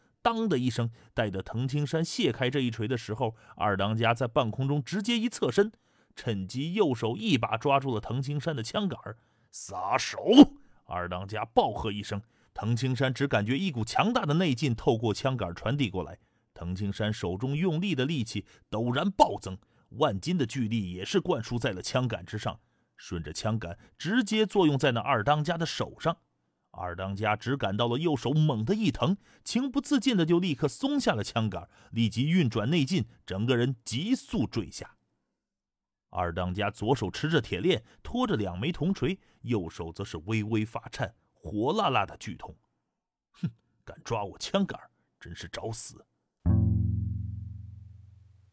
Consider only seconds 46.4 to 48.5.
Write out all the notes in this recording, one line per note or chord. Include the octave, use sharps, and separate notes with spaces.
F2 A2